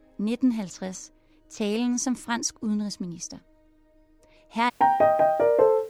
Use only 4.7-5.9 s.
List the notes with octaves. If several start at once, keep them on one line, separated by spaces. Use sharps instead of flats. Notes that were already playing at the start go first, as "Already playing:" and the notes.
G5 A#5
D#5 G5
D#5 G5
A#4 D5
A4 C5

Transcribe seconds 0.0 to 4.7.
1950 talen som fransk udenrigsminister. Her